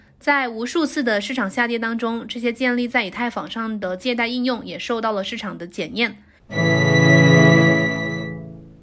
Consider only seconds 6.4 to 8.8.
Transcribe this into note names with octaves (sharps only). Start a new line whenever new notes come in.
A2 C#3 E3 B6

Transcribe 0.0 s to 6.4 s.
在无数次的市场下跌当中，这些建立在以太坊上的借贷应用也受到了市场的检验，